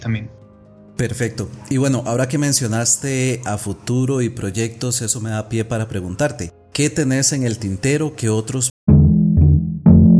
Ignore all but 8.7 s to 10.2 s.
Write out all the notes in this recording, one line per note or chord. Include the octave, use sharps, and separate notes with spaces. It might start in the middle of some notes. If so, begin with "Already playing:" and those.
E2 D3 E3 G#3
E2 D3
F2 D3 F3 A3